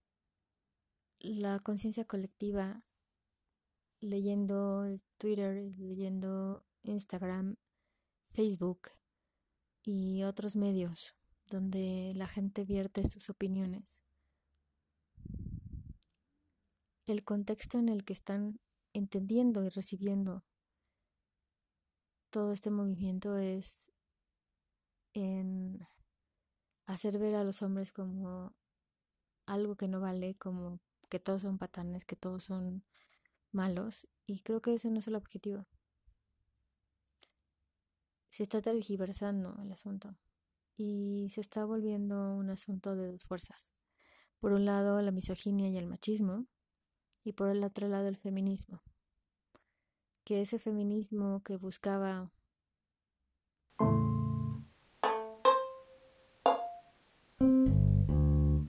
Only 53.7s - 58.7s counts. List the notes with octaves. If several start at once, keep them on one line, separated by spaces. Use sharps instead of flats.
E2 A2 C#3 A3 C6
A3
C5
F5
C4
G1
D2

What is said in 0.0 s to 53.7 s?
la conciencia colectiva, leyendo Twitter, leyendo Instagram, Facebook y otros medios donde la gente vierte sus opiniones, el contexto en el que están entendiendo y recibiendo todo este movimiento es en hacer ver a los hombres como algo que no vale, como que todos son patanes, que todos son malos, y creo que ese no es el objetivo. Se está tergiversando el asunto y se está volviendo un asunto de dos fuerzas. Por un lado, la misoginia y el machismo, y por el otro lado, el feminismo. Que ese feminismo que buscaba